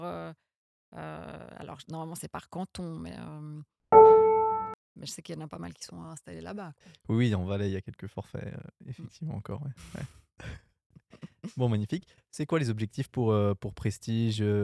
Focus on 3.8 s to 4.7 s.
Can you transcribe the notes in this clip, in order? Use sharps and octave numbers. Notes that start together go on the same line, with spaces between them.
A4